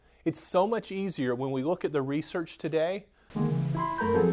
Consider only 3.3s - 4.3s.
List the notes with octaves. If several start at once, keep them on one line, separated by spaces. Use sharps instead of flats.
D3 D#3 G#3 A#3
C#3 E3
E4 B5 C6
F#2 A3 A#4 A#5 B5 G6
F3 F#3 C4 G#4 A4